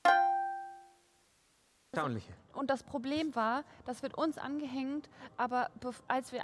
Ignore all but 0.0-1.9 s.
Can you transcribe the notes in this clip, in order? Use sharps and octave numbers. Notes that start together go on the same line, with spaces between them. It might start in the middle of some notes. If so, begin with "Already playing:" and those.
F4 G5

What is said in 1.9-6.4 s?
Erstaunliche. Und das Problem war, das wird uns angehängt, aber als wir